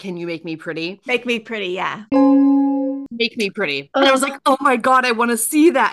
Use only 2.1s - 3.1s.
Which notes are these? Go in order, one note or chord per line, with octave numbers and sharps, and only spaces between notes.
C#4 C5 G#5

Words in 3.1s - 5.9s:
make me pretty. And I was like, oh my God, I want to see that.